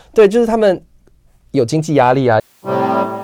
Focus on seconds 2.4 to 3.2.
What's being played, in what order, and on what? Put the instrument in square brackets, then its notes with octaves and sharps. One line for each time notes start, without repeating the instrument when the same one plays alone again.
[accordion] A2 C3 G3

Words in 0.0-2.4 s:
对，就是他们有经济压力啊。